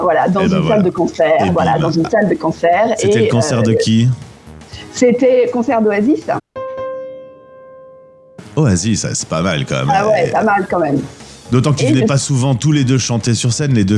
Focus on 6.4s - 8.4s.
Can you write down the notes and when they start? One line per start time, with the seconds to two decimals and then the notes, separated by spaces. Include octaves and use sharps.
6.56 C5
6.77 C5